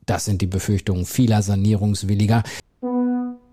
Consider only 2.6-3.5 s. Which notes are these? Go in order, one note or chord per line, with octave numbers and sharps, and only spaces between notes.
B3